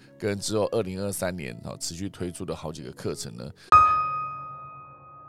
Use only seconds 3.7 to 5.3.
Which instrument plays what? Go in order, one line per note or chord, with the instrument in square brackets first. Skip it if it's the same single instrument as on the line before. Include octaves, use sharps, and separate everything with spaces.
[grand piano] D#6